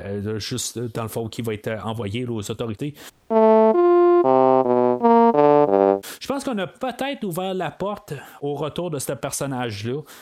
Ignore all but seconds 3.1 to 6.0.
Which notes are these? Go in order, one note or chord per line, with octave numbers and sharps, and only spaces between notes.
A3
F4
C3
B2
A#3
D3
G2